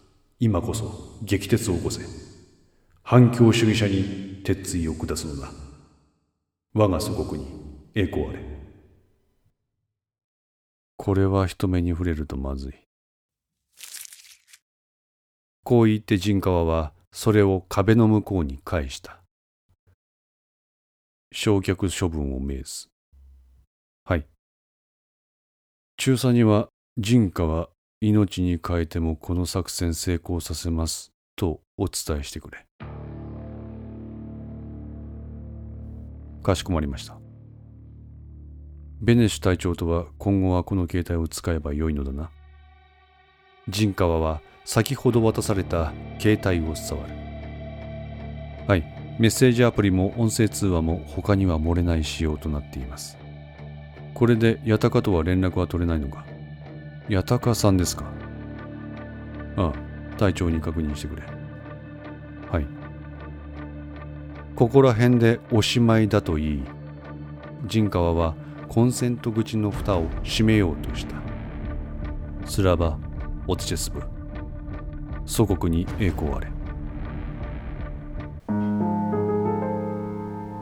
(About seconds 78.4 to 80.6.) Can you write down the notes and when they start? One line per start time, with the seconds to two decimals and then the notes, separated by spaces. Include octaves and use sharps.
78.49 G#2
78.80 F3
79.12 G#2 G#4
79.28 G#4
79.45 F3 A4
79.62 C5